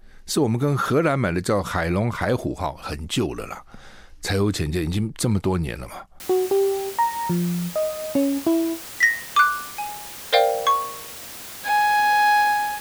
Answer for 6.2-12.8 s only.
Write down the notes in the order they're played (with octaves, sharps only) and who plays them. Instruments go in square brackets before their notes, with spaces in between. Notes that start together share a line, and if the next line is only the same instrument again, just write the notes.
[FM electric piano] F#4
G4
A#5
F3
D#5
C#4
E4
[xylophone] A#6 B6
D6 F#6
G#5
A#4 C5 D5 F5 G5
C#6
[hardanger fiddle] G#5